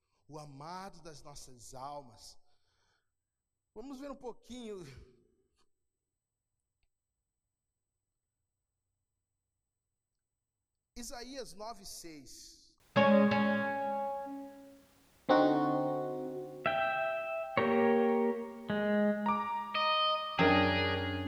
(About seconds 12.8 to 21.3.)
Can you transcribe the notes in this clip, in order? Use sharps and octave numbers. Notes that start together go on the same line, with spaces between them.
G#3 C#4 C#5
C#4
D3 C4 D#4 F#4
E5 G5
A#3 G4 A#4 C#5
G#3
A#5 D6
D#5
F#2 D4 G#4 A#4 G5